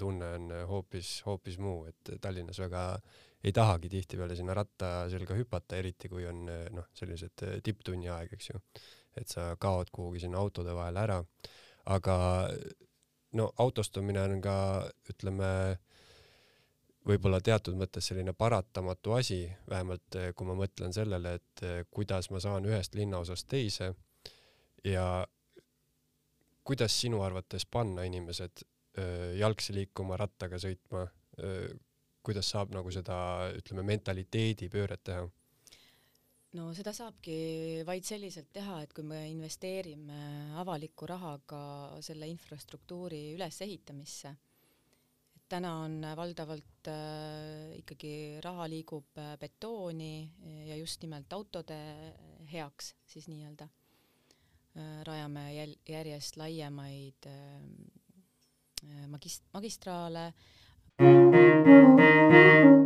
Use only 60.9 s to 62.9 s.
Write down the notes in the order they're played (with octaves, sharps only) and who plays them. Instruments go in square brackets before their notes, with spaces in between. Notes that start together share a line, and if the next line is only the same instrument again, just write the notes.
[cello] C#3 [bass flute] F4
[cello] D#3 [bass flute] F4
[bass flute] D#4
[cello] D#3 [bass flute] C#4
[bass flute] C4
[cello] D#3 [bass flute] D#4
[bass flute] D#4
[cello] D#3 [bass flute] F4
[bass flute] F#4
D#4
C#4